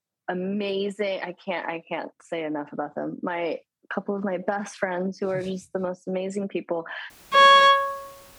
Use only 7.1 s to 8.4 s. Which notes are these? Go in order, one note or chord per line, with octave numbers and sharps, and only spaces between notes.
C#5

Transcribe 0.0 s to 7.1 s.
amazing i can't i can't say enough about them. My couple of my best friends who are just the most amazing people